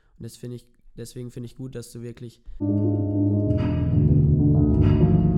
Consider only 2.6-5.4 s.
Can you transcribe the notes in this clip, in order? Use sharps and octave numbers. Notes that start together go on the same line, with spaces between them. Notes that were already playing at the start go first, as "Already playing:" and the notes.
Already playing: G#2 D4 F4
G#3
F4
G#2
D4
G#3
E1
E1
D3
D2
E1
E1
D3
D2
G#1
G#1
F3